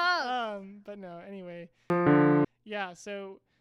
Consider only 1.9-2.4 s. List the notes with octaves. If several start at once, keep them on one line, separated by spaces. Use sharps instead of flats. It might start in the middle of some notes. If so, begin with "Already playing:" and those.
Already playing: F3
D3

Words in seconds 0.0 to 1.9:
um, but no, anyway,